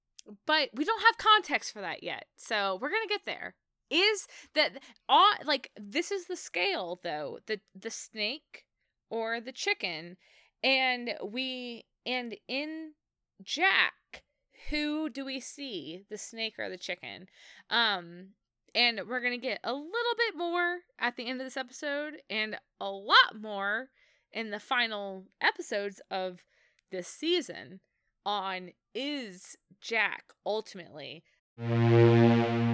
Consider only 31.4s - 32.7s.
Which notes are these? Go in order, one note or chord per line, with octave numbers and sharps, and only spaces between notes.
A#2